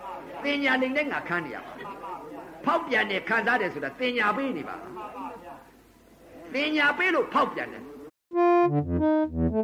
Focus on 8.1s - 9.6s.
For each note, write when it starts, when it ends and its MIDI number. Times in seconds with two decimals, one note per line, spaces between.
8.34 8.65 65
8.66 8.79 50
8.80 8.97 41
8.98 9.23 63
9.27 9.47 40
9.50 9.60 57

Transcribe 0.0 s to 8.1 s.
ပညာနေနဲ့ငါခန်းနေရပါဖောက်ပြန်တယ်ခံစားတယ်ဆိုတာပညာပေးနေပါပညာပေးလို့ဖောက်ပြန်တယ်